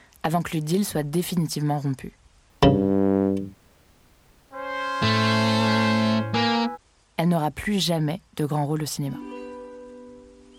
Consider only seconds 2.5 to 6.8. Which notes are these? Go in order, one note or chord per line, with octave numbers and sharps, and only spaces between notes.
G2 C#3
C#4 C5
A2 A3
A#3 B4 G#5 E6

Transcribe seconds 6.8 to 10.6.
Elle n'aura plus jamais de grand rôle au cinéma.